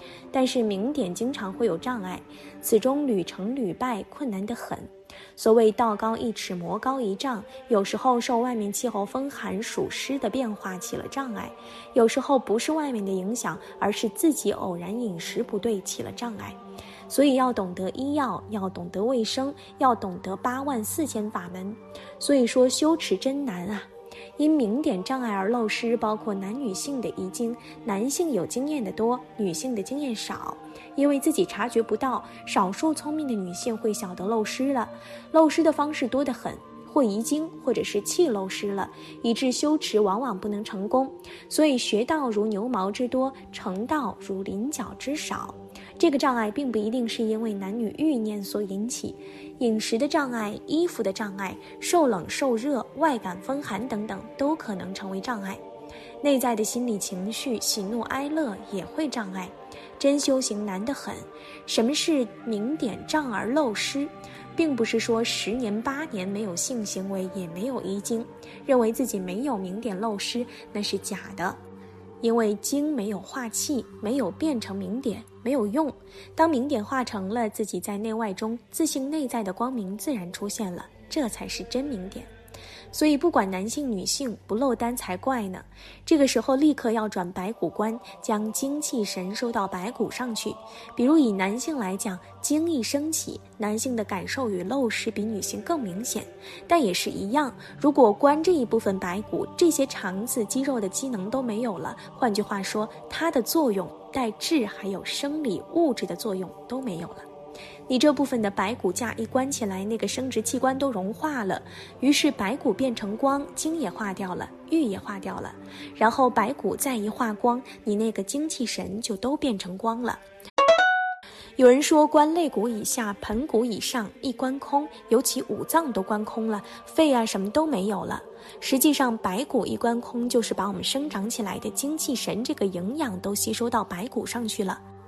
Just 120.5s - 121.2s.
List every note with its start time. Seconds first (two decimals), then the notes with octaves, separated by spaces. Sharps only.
120.58 C#5
120.68 E5
120.78 F#5